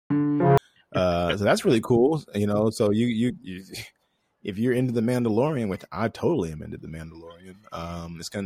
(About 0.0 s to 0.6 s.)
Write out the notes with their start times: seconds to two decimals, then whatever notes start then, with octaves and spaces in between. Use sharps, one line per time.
0.10 D3
0.40 C#3 F3